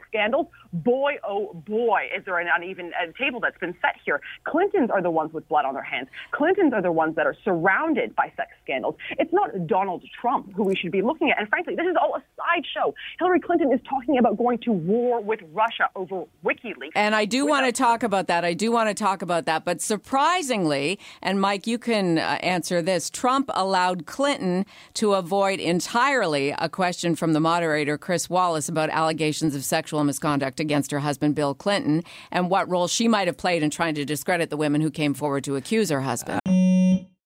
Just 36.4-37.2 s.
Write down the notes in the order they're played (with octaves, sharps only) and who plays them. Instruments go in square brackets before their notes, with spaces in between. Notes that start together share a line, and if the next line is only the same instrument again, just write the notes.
[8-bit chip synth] F#3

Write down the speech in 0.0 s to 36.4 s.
scandals, boy, oh boy, is there an uneven uh, table that's been set here. Clintons are the ones with blood on their hands. Clintons are the ones that are surrounded by sex scandals. It's not Donald Trump who we should be looking at. And frankly, this is all a sideshow. Hillary Clinton is talking about going to war with Russia over WikiLeaks. And I do want to talk about that. I do want to talk about that. But surprisingly, and Mike, you can uh, answer this. Trump allowed Clinton to avoid entirely a question from the moderator, Chris Wallace, about allegations of sexual misconduct against her husband, Bill Clinton, and what role she might have played in trying to discredit the women who came forward to accuse her husband.